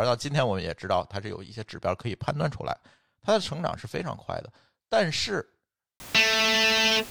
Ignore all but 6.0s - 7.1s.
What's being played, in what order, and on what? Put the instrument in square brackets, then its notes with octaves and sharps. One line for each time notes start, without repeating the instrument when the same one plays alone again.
[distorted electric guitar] A3